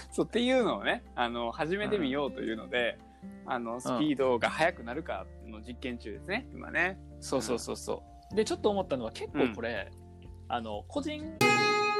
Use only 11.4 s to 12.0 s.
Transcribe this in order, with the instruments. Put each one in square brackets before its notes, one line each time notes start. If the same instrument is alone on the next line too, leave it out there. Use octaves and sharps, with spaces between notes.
[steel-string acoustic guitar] G#4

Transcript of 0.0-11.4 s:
そうっていうのをね、あの、始めてみようというので、あの、スピードが速くなるかの実験中ですね、今ね。そうそうそうそう。で、ちょっと思ったのは結構これ、あの、個人